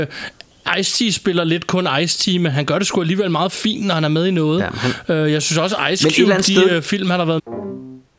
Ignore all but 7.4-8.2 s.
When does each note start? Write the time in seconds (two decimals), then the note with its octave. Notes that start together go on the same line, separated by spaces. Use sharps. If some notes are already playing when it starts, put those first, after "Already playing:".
7.47 A#2
7.52 G2
7.57 G#3
7.62 G3
7.68 C3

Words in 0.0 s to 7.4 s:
Uh, Ice-T spiller lidt kun Ice-T, men han gør det sgu alligevel meget fint, når han er med i noget. Ja, han, uh, jeg synes også, Ice Men Cube, de sted- uh, film, han har været